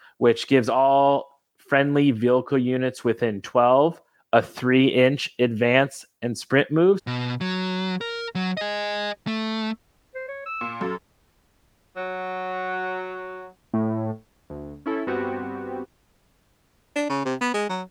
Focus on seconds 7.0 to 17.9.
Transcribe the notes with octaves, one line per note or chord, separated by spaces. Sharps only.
B2
F#3
A#4
F#3
G#4 D#5
A3
C5
C#5
E6
A#2
F#2 A4
F#3
A2
D2
C#4 E4 A4
G2 B3 C4 F#4 G4
D4
C#3
C3
B3
G#3
F#3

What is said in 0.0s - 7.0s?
which gives all friendly vehicle units within 12 a three inch advance and sprint move.